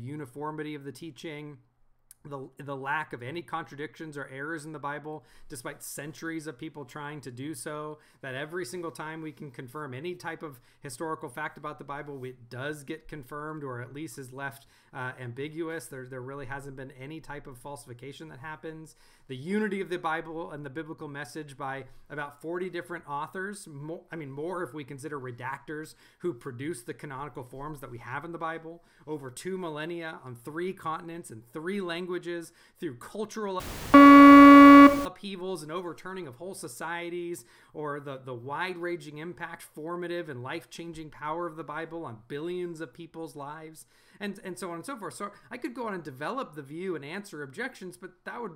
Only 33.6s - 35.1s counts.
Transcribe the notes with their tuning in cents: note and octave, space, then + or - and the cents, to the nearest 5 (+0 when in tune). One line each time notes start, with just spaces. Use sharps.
C#4 +35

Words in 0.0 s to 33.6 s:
uniformity of the teaching, the, the lack of any contradictions or errors in the Bible, despite centuries of people trying to do so, that every single time we can confirm any type of historical fact about the Bible, it does get confirmed or at least is left uh, ambiguous. There, there really hasn't been any type of falsification that happens. The unity of the Bible and the biblical message by about 40 different authors, more, I mean, more if we consider redactors who produced the canonical forms that we have in the Bible, over two millennia on three continents and three languages languages, through cultural